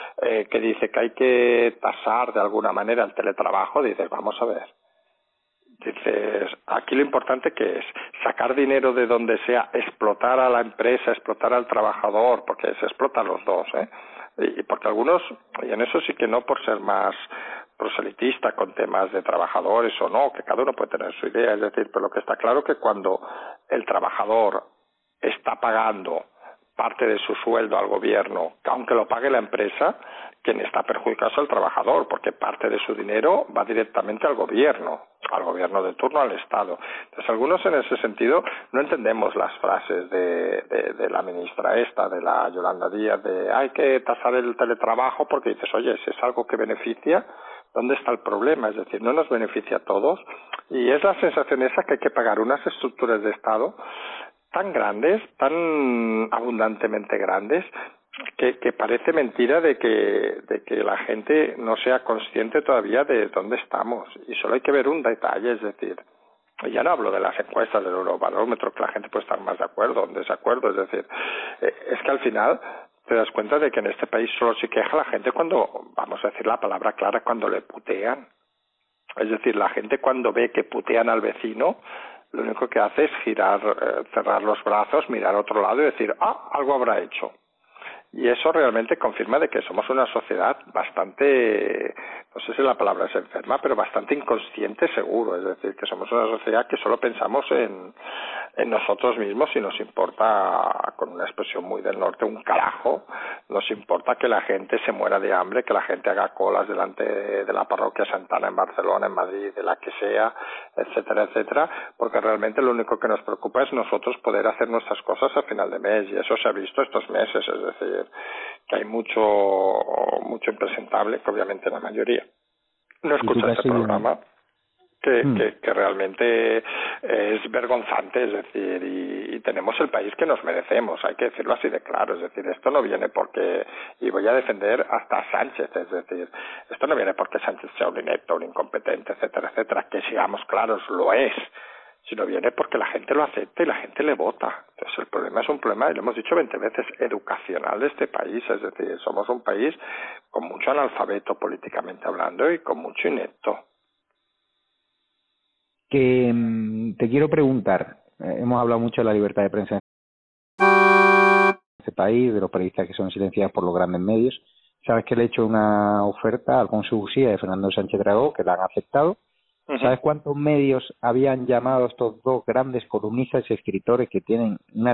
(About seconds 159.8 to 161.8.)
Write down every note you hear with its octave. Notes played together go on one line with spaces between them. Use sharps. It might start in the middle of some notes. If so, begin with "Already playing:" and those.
G3 F#4 G5